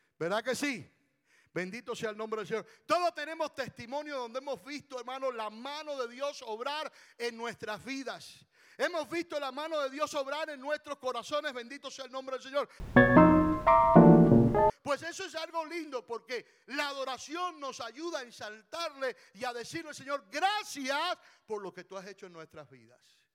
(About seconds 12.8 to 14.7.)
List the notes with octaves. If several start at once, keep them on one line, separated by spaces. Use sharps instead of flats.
B2 B3 C#5 C#6 G#6 A6
F2 D#4 C6 E6
E5 A#5 C6 D6
E3 F3 A3 A#3 D4 F#4
C2 A#2 C#3
G#4 D#5 A5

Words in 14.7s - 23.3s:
Pues eso es algo lindo porque la adoración nos ayuda a ensaltarle y a decirle, Señor, gracias por lo que tú has hecho en nuestras vidas.